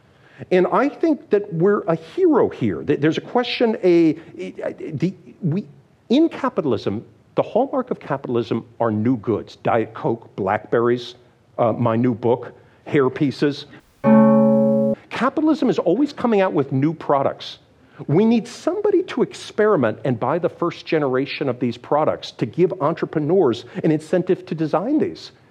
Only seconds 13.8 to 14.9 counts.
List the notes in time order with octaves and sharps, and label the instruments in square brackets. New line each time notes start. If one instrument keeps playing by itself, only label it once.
[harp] C#3 A3